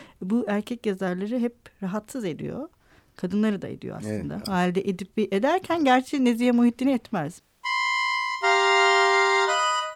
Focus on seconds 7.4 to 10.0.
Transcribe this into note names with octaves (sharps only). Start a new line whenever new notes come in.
B5 C6
G4 F5 A#5 C6 F6
D#5 B5 F#6